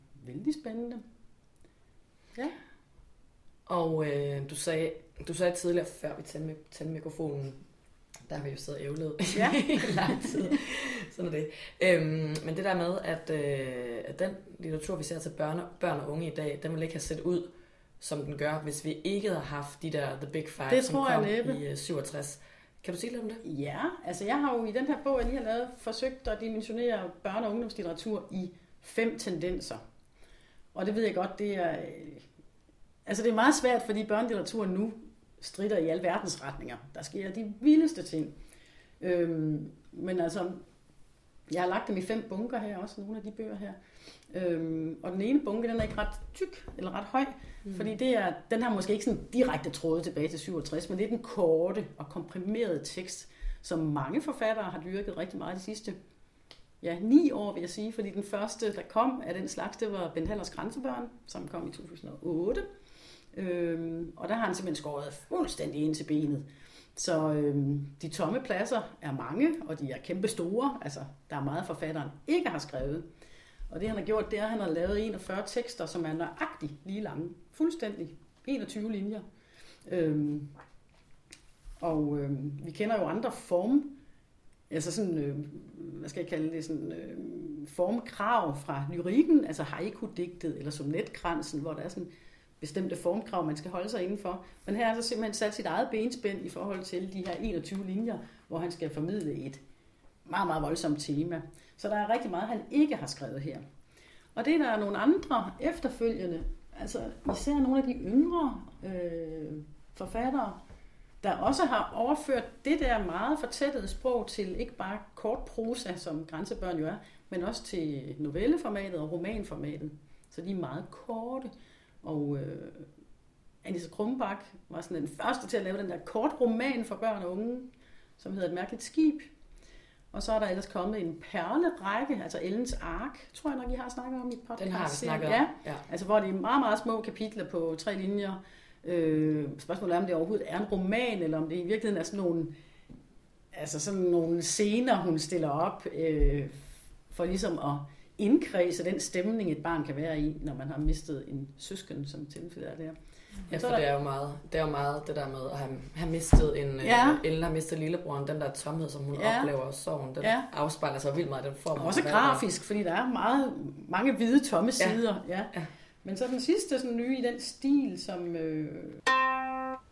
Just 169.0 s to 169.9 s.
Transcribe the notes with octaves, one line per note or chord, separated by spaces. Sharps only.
C4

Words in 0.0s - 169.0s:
vældig spændende. Ja. Og øh, du, sagde, du sagde tidligere, før vi tændte, tændte mikrofonen, der har vi jo siddet og ævlet Ja. i lang tid. Sådan er det. Øhm, men det der med, at, øh, at den litteratur, vi ser til børn, børn og unge i dag, den vil ikke have set ud, som den gør, hvis vi ikke havde haft de der The Big Five, Det som tror jeg kom næppe. i øh, 67. Kan du sige lidt om det? Ja, altså jeg har jo i den her bog, jeg lige har lavet, forsøgt at dimensionere børne- og ungdomslitteratur i fem tendenser. Og det ved jeg godt, det er... Altså det er meget svært, fordi børnelitteraturen nu strider i alverdens retninger. Der sker de vildeste ting. Øhm, men altså, jeg har lagt dem i fem bunker her også, nogle af de bøger her. Øhm, og den ene bunke, den er ikke ret tyk eller ret høj, mm. fordi det er, den har måske ikke sådan direkte tråde tilbage til 67, men det er den korte og komprimerede tekst, som mange forfattere har dyrket rigtig meget de sidste ja, ni år, vil jeg sige, fordi den første, der kom af den slags, det var Ben Hallers Grænsebørn, som kom i 2008. Øhm, og der har han simpelthen skåret fuldstændig ind til benet. Så øhm, de tomme pladser er mange, og de er kæmpe store. Altså, der er meget forfatteren ikke har skrevet. Og det han har gjort, det er, at han har lavet 41 tekster, som er nøjagtigt lige lange. Fuldstændig. 21 linjer. Øhm, og øhm, vi kender jo andre form, altså sådan, øh, hvad skal jeg kalde det, sådan øh, formkrav fra lyrikken, altså haiku-digtet eller som netkransen, hvor der er sådan bestemte formkrav, man skal holde sig indenfor. Men her er så simpelthen sat sit eget benspænd i forhold til de her 21 linjer, hvor han skal formidle et meget, meget voldsomt tema. Så der er rigtig meget, han ikke har skrevet her. Og det der er der nogle andre efterfølgende, altså især nogle af de yngre øh, forfattere, der også har overført det der meget fortættede sprog til ikke bare kort prosa, som Grænsebørn jo er, men også til novelleformatet og romanformatet. Så de er meget korte. Og øh, Anissa Krumbak var sådan den første til at lave den der kort roman for børn og unge, som hedder Et mærkeligt skib. Og så er der ellers kommet en perlerække, altså Ellens Ark, tror jeg nok, I har snakket om i podcast. Den har vi snakket om. Ja, ja. altså hvor det er meget, meget små kapitler på tre linjer. Øh, spørgsmålet er, om det overhovedet er en roman, eller om det i virkeligheden er sådan nogle, altså sådan nogle scener, hun stiller op, øh, for ligesom at indkredse den stemning, et barn kan være i, når man har mistet en søsken, som tilfældet er der. Ja, for det er jo meget det, er jo meget det der med at have, have mistet en, øh, ja. Ellen har mistet lillebroren, den der tomhed, som hun ja. oplever, og sorgen, den ja. afspejler sig vildt meget den form. Og også grafisk, fordi der er meget, mange hvide tomme sider. Ja. Ja. Ja. Men så den sidste sådan nye i den stil, som øh,